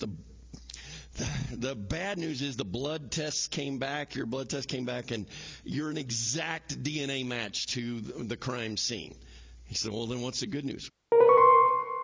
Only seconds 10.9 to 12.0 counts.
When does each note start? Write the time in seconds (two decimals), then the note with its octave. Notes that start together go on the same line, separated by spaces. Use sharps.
11.12 A#4
11.21 B4
11.29 C#6
11.38 C6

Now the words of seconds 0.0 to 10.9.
The, the, the bad news is the blood tests came back, your blood test came back, and you're an exact DNA match to the, the crime scene. He said, Well, then what's the good news?